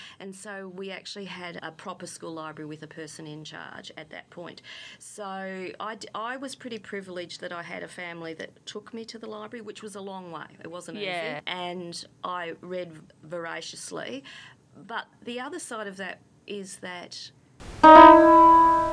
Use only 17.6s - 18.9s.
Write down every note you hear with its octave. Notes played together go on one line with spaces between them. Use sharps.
D#4
E4